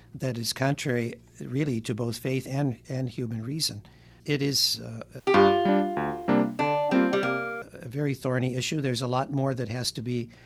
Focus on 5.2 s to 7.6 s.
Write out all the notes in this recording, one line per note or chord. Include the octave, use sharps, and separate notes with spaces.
G4
G2 F4
G3 D4
D2
C3 G3 A#3 D4
D3 D4
G3 A#3 C4 F4
G3
C3 A#3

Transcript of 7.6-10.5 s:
a very thorny issue. There's a lot more that has to be